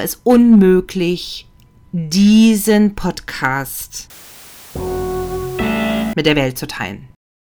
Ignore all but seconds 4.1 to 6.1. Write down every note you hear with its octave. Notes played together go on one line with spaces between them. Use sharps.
F1 E2 C#3 F#4
A1 G3 A3 D4 E5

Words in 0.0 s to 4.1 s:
es unmöglich, diesen Podcast